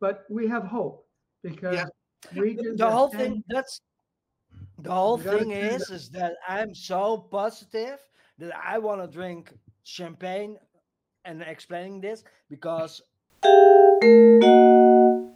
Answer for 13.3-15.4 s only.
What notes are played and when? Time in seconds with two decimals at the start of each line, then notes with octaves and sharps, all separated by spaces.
13.43 G4 G#4 E5 F5 G5
14.02 A3 A#4
14.41 A#3 F#4 D#5 F#5